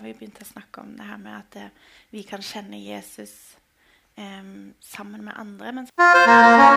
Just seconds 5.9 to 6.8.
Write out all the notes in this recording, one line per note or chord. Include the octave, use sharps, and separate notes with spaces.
F4
C5
A#3
A#3
C#4